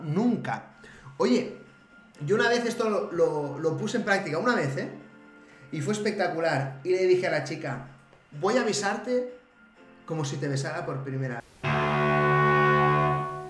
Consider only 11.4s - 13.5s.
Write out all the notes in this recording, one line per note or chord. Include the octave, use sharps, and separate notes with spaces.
D2 F#4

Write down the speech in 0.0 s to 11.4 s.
nunca. Oye, yo una vez esto lo, lo- lo puse en práctica, una vez, ¿eh? Y fue espectacular. Y le dije a la chica, voy a besarte como si te besara por primera